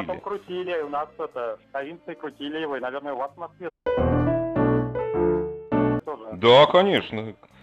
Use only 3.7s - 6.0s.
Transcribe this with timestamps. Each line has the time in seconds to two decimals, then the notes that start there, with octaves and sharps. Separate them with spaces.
3.86 B4
3.97 E1 E2 B2 C4 C5
4.12 D4 D5
4.26 E4 E5
4.55 B1 B2 A3 D4
4.95 B4
4.99 A4
5.14 D2 D3 F3
5.72 B1 B2 A3 D4 A4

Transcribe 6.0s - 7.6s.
тоже. Да, конечно.